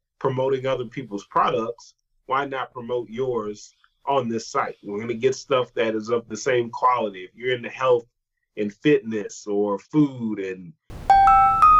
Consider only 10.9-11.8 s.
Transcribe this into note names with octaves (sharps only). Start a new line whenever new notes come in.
G5
E6
D#6